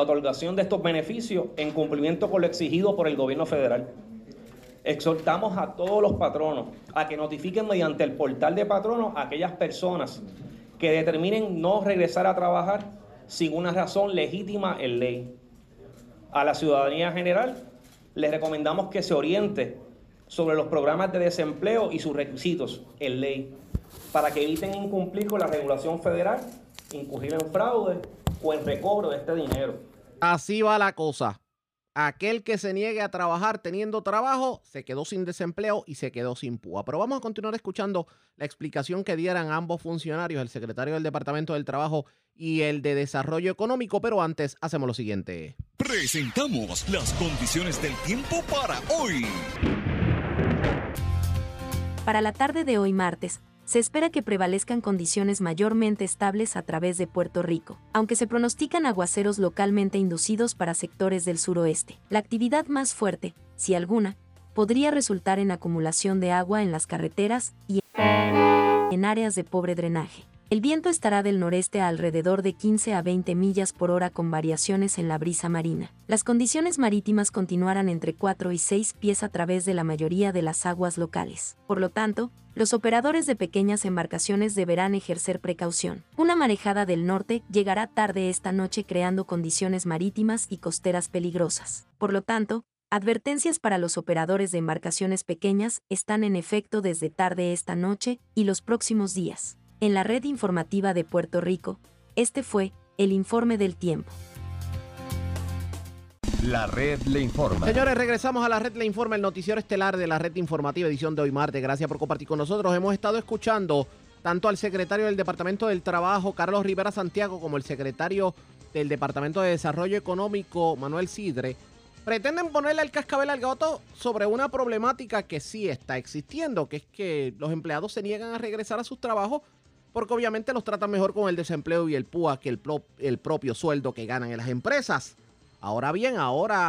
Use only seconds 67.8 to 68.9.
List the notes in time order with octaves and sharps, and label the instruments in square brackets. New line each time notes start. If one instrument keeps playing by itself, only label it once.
[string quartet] G#2 G#3 A3
[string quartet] D4 B4 [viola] G#4